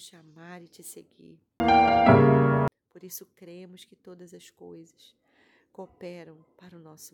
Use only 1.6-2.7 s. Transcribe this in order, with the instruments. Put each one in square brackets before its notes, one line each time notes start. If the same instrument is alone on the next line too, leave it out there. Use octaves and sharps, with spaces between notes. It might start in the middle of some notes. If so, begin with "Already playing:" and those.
Already playing: [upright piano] E2 E3 A#3 F5
G5
F5
C#3 G3 A#3 E5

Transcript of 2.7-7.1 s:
Por isso cremos que todas as coisas cooperam para o nosso